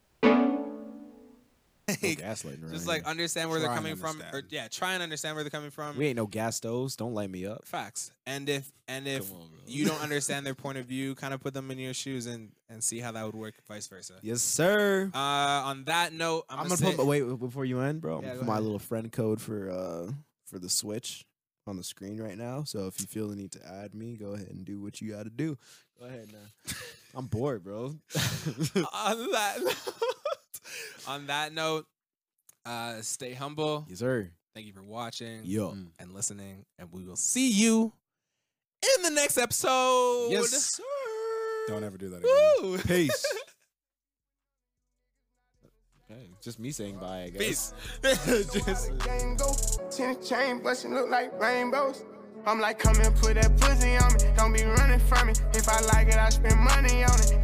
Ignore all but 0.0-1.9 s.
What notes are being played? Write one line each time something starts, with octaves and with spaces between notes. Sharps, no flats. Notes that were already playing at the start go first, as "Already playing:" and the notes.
A3 B3 C#4 D4